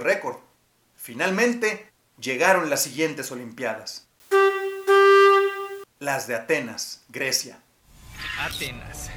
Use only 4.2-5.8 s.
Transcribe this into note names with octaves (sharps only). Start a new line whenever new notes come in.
G4
G4